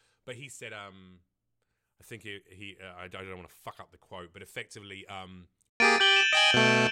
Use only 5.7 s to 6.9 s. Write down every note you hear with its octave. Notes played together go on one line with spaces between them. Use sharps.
A#3 G4 G#4 A6 D7 D#7
G4 G6 F#7 G7
E7
D#5 G5 G#5 D7 F#7
B2 A3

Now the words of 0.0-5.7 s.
But he said, um, I think he, he uh, I, I don't want to fuck up the quote, but effectively, um,